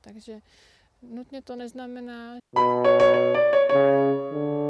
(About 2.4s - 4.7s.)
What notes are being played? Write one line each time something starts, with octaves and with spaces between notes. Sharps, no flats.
B2 B5
C#5
C#5
C#5
D5
C#5
C#3 C#5
D3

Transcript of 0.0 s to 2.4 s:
Takže nutně to neznamená,